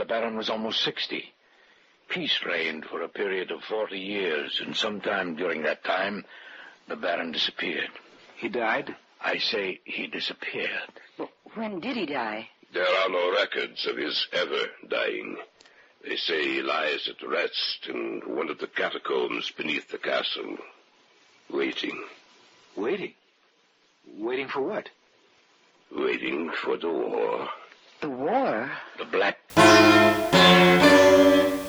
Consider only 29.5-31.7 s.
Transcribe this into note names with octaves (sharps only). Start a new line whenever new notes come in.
G#2 E4 F4
F2 F#3
F#2 D4 D5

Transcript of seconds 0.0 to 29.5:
the Baron was almost sixty. Peace reigned for a period of forty years, and sometime during that time, the Baron disappeared. He died? I say he disappeared. When did he die? There are no records of his ever dying. They say he lies at rest in one of the catacombs beneath the castle, waiting, Waiting. Waiting for what? waiting for the war. The war? The black